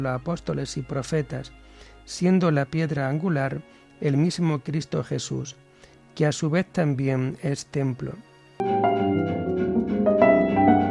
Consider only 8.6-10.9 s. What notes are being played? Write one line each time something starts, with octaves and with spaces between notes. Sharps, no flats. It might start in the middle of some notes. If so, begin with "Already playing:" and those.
Already playing: B2 G3 G5
A2
G3 F5
G2
E3
F2
F#3
C2
A#3
G#2
G3 D#5
C2 E5
F3
G2 G5
A#3 F#5